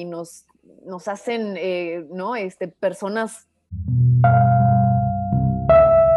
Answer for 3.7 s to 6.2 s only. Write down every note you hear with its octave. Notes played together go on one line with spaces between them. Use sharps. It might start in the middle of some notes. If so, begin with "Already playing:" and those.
Already playing: E2 G2
B2
G2 F5
G2
C2
C2
D2 E5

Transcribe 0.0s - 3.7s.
nos, nos hacen, eh, ¿no? Este, personas